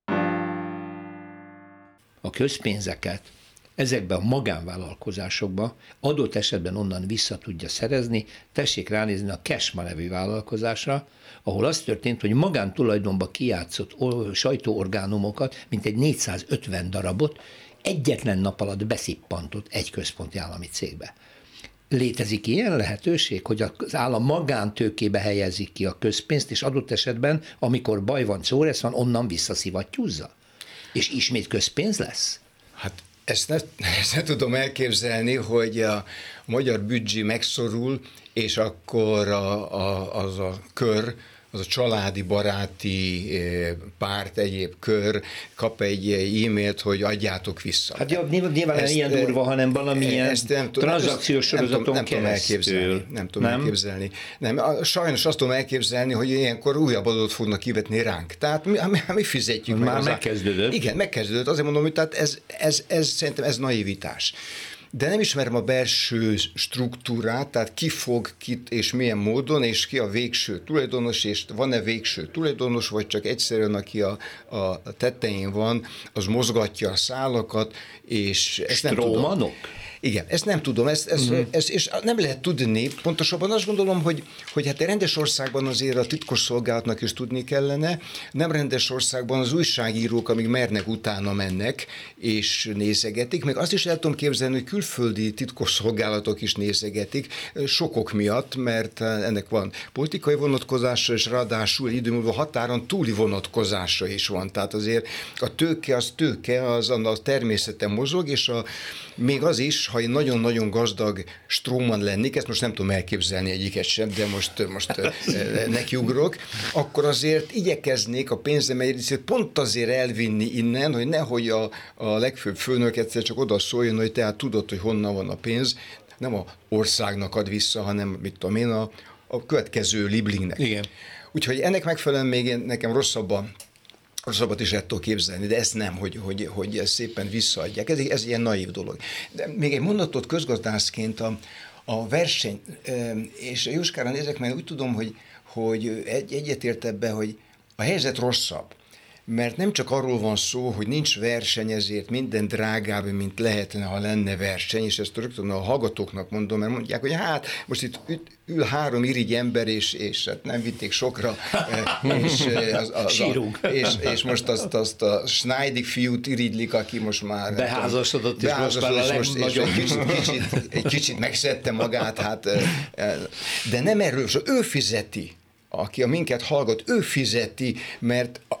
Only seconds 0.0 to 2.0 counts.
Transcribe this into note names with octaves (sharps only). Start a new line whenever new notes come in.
G2 F3